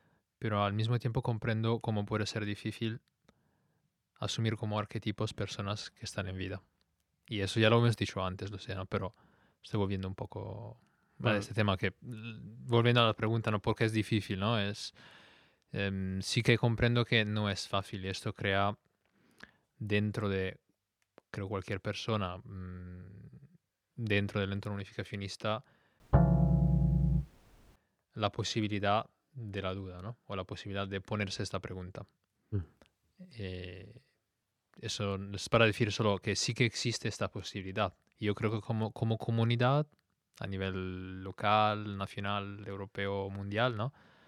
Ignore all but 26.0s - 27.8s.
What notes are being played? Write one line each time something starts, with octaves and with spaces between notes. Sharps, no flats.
B1 C#3 E3 F3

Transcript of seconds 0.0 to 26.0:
pero al mismo tiempo comprendo cómo puede ser difícil asumir como arquetipos personas que están en vida. Y eso ya lo hemos dicho antes, lo sé, ¿no? pero estoy volviendo un poco a este tema que, volviendo a la pregunta, ¿no? ¿Por qué es difícil? ¿no? Es, em, sí que comprendo que no es fácil y esto crea dentro de, creo, cualquier persona, mm, dentro del entorno unificacionista,